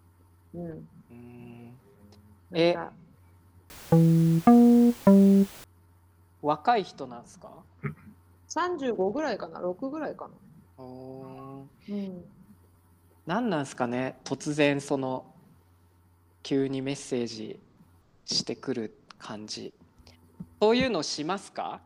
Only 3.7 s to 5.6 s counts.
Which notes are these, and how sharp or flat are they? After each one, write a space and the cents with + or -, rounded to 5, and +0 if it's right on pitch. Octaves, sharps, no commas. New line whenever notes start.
E3 -5
A#3 +40
G3 +5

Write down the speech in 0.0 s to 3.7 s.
うん。うーんなんか